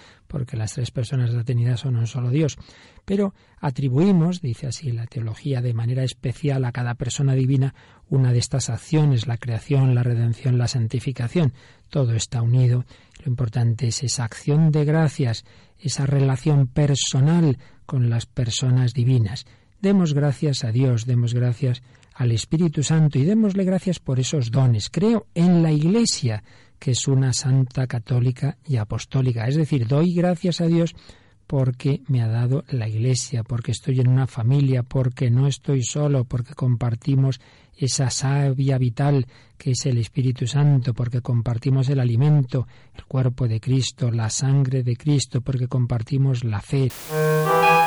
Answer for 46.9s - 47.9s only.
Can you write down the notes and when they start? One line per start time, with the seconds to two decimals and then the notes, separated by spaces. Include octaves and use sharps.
47.08 D#3
47.45 E3 G4
47.63 E3 G#5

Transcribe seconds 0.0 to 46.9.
porque las tres personas de la Trinidad son un solo Dios. Pero atribuimos, dice así la teología, de manera especial a cada persona divina una de estas acciones, la creación, la redención, la santificación. Todo está unido. Lo importante es esa acción de gracias, esa relación personal con las personas divinas. Demos gracias a Dios, demos gracias al Espíritu Santo y démosle gracias por esos dones. Creo en la Iglesia, que es una santa católica y apostólica. Es decir, doy gracias a Dios porque me ha dado la Iglesia, porque estoy en una familia, porque no estoy solo, porque compartimos esa savia vital que es el Espíritu Santo, porque compartimos el alimento, el cuerpo de Cristo, la sangre de Cristo, porque compartimos la fe.